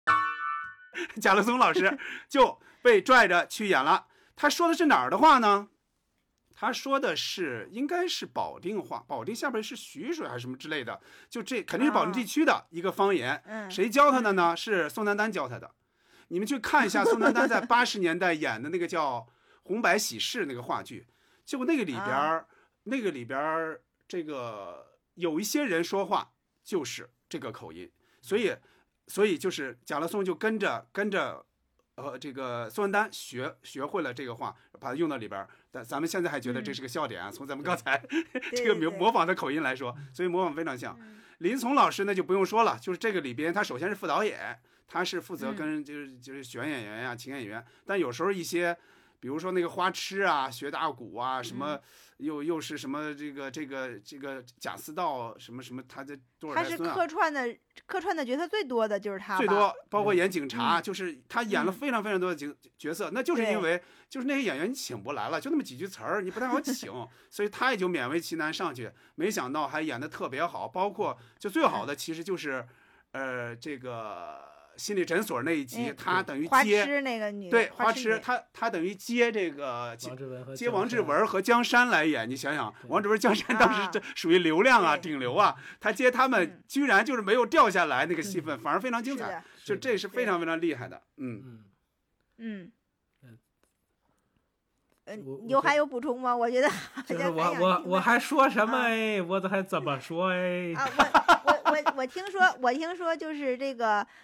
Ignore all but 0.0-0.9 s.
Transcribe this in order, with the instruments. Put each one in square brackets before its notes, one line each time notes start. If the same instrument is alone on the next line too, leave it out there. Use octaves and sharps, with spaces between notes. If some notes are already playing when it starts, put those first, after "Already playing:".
[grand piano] C#6 D6 E6 F#6 A6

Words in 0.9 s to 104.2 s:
贾乐松老师就被拽着去演了。他说的是哪儿的话呢？他说的是应该是保定话，保定下边是徐水还是什么之类的，就这肯定是保定地区的一个方言。嗯谁教他的呢？是宋丹丹教他的。你们去看一下宋丹丹在八十年代演的那个叫《红白喜事》那个话剧，结果那个里边儿，那个里边儿这个有一些人说话就是这个口音，所以所以就是贾乐松就跟着跟着。呃，这个宋丹丹学学会了这个话，把它用到里边儿。但咱们现在还觉得这是个笑点啊。从咱们刚才这个模模仿的口音来说，所以模仿非常像。林从老师那就不用说了，就是这个里边他首先是副导演，他是负责跟就是就是选演员呀、请演员，但有时候一些。比如说那个花痴啊，学大鼓啊，什么又又是什么这个这个这个贾似道什么什么，他这多少他是代孙啊？客串的客串的角色最多的就是他，最多包括演警察，就是他演了非常非常多的角角色，那就是因为就是那些演员你请不来了，就那么几句词儿，你不太好请，所以他也就勉为其难上去，没想到还演的特别好，包括就最好的其实就是，呃，这个心理诊所那一集，嗯他等于花接痴那个女对花痴，他他等于接这个王志文和接王志江山文和江山来演，你想想，王志文、江山当时这属于流量啊、顶流啊，他接他们居然就是没有掉下来那个戏份，反而非常精彩，就这是非常非常厉害的，嗯。嗯，嗯。嗯，有还有补充吗？我觉得就是我我我还说什么哎？我都还怎么说哎？啊，我我我我听说，我听说就是这个